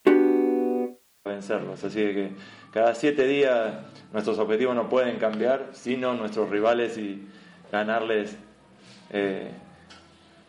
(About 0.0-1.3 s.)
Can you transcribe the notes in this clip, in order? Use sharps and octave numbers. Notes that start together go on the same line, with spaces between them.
B3 D4 F#4 G4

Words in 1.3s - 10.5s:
vencerlos. Así que cada siete días nuestros objetivos no pueden cambiar, sino nuestros rivales y ganarles eh,